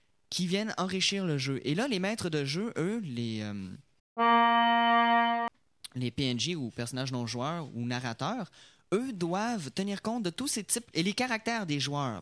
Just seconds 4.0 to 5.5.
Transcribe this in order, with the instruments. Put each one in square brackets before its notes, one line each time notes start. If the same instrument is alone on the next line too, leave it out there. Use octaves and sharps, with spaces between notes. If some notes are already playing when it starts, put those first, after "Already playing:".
[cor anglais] A#3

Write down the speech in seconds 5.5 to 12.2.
les PNJ ou personnages non joueurs ou narrateurs, eux doivent tenir compte de tous ces types et les caractères des joueurs.